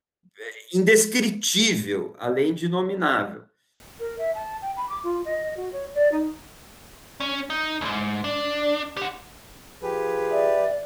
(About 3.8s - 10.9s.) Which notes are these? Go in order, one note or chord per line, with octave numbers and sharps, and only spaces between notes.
A#4
E5
A5
G5
B5
D6
F4
D#5
F#4
C#5
D5
D#4
C#4
D#4
C#2 G#2
D4
G4 F#5
F3 G4 G#4 B4
D5 E5